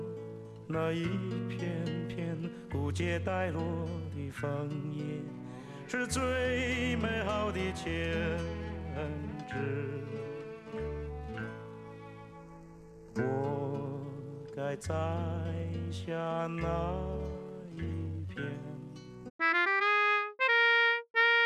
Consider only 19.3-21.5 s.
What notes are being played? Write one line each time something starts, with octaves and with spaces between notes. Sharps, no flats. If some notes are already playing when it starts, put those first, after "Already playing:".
E4
F4
G4
G#4
C5
A#4
A#4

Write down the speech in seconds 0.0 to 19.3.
那一片片枯竭带落的枫叶是最美好的牵纸，我该摘下那一片，